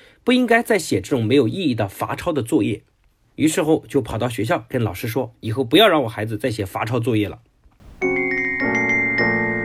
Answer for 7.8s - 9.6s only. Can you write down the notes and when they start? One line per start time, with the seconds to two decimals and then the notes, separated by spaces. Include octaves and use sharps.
8.01 C#3 F#3 C4 F#4 C#7
8.16 C7
8.31 A#6
8.38 C7
8.45 A#6
8.60 A#2 F#3 A3 C#4 A#6
8.75 C7
8.89 C7
9.18 A#2 F3 A3 A#6